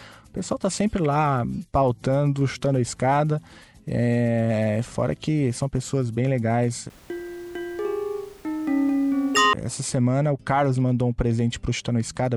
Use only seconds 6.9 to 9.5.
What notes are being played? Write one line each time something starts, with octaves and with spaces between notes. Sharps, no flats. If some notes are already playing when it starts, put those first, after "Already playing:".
F4
F4
G#4
G4
D#4
C#4
C#4
C4
G#4 C6 D#6 A#6 F7